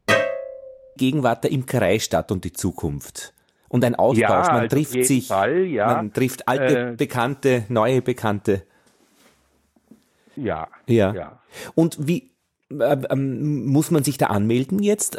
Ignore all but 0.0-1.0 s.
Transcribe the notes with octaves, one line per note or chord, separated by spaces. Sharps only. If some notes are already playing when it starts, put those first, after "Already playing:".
C5 C#5 D#5 E5